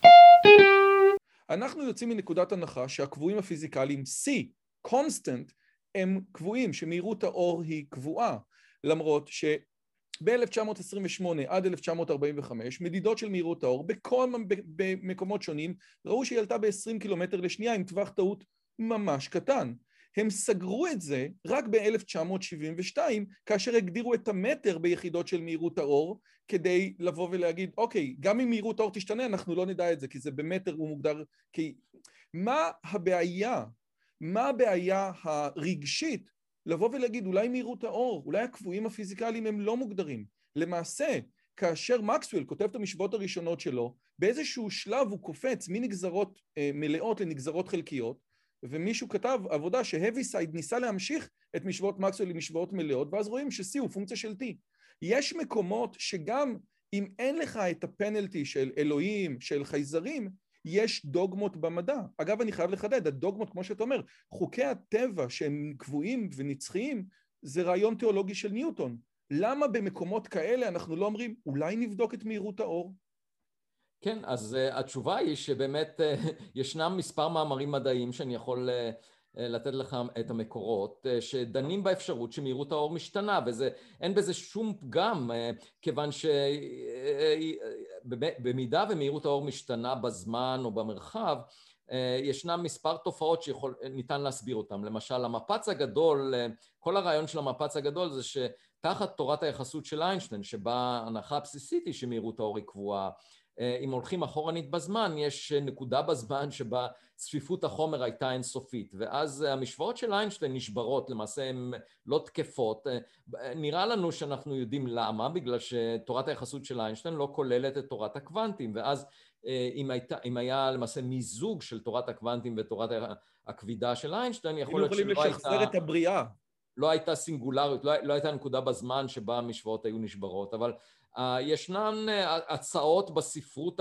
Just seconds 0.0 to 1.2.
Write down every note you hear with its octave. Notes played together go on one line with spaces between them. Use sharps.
F5
G#4
G4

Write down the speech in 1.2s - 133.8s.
אנחנו יוצאים מנקודת הנחה שהקבועים הפיזיקליים, C, constant, הם קבועים, שמהירות האור היא קבועה, למרות ש... ב-1928 עד 1945, מדידות של מהירות האור בכל במקומות שונים, ראו שהיא עלתה ב-20 קילומטר לשנייה עם טווח טעות ממש קטן. הם סגרו את זה רק ב-1972, כאשר הגדירו את המטר ביחידות של מהירות האור, כדי לבוא ולהגיד, אוקיי, גם אם מהירות האור תשתנה, אנחנו לא נדע את זה, כי זה במטר הוא מוגדר כ... מה הבעיה? מה הבעיה הרגשית לבוא ולהגיד, אולי מהירות האור, אולי הקבועים הפיזיקליים הם לא מוגדרים. למעשה, כאשר מקסוול כותב את המשוואות הראשונות שלו, באיזשהו שלב הוא קופץ מנגזרות אה, מלאות לנגזרות חלקיות, ומישהו כתב עבודה שהביסייד ניסה להמשיך את משוואות מקסוול למשוואות מלאות, ואז רואים ש-C הוא פונקציה של T. יש מקומות שגם אם אין לך את הפנלטי של אלוהים, של חייזרים, יש דוגמות במדע. אגב, אני חייב לחדד, הדוגמות, כמו שאתה אומר, חוקי הטבע שהם קבועים ונצחיים, זה רעיון תיאולוגי של ניוטון. למה במקומות כאלה אנחנו לא אומרים, אולי נבדוק את מהירות האור? כן, אז uh, התשובה היא שבאמת uh, ישנם מספר מאמרים מדעיים שאני יכול uh, לתת לך את המקורות שדנים באפשרות שמהירות האור משתנה וזה אין בזה שום פגם כיוון שבמידה ומהירות האור משתנה בזמן או במרחב ישנם מספר תופעות שניתן להסביר אותן למשל המפץ הגדול כל הרעיון של המפץ הגדול זה שתחת תורת היחסות של איינשטיין שבה ההנחה הבסיסית היא שמהירות האור היא קבועה אם הולכים אחורנית בזמן, יש נקודה בזמן שבה צפיפות החומר הייתה אינסופית, ואז המשוואות של איינשטיין נשברות, למעשה הן לא תקפות. אה, נראה לנו שאנחנו יודעים למה, בגלל שתורת היחסות של איינשטיין לא כוללת את תורת הקוונטים, ואז אה, אם, הייתה, אם היה למעשה מיזוג של תורת הקוונטים ותורת הכבידה של איינשטיין, יכול להיות שלא הייתה... היינו יכולים לשחזר את הבריאה. לא הייתה סינגולריות, לא, לא הייתה נקודה בזמן שבה המשוואות היו נשברות, אבל אה, ישנן אה, הצעות בספרות